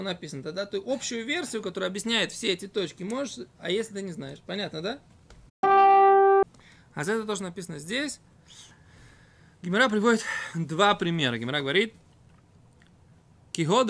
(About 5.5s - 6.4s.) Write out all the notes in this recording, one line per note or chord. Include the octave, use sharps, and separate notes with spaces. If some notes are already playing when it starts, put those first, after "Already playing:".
G4